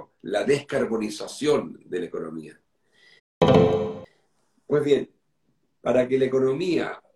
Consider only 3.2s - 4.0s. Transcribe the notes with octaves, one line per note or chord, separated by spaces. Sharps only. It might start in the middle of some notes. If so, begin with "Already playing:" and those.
E2
C3
F2